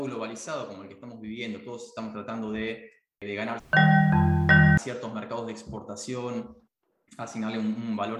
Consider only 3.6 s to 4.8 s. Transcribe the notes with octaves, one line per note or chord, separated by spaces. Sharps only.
D#3 G3
F2
D#3 G3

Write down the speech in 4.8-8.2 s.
ciertos mercados de exportación, asignarle un, valor